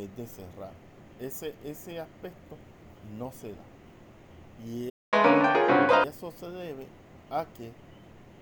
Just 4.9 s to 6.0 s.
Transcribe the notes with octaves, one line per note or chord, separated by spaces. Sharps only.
G#3 A3 B4 C6
D3 A#3 B3 C#4 A#4 B4
D4 G5
F4 G#4 A#4 C#5
G2 C#3 C4 C#4 F#4
B4 C5 D#5 F5 A#5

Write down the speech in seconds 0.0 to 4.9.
es de cerrar. Ese, ese aspecto no se da. Y